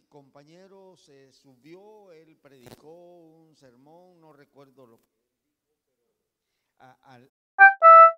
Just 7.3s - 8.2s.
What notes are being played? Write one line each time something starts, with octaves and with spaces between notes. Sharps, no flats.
G5
E5